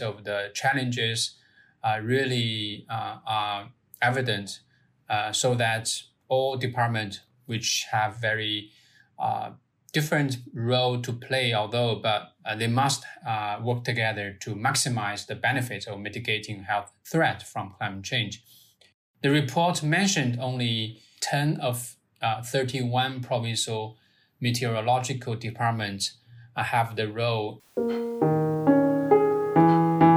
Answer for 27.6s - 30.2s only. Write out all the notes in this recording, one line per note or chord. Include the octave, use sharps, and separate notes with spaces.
A#3
D#3
C#4
G#4
E3
E3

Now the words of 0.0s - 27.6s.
of the challenges are really uh, are evident uh, so that all departments which have very uh, different role to play, although, but uh, they must uh, work together to maximize the benefits of mitigating health threat from climate change. The report mentioned only 10 of uh, 31 provincial meteorological departments uh, have the role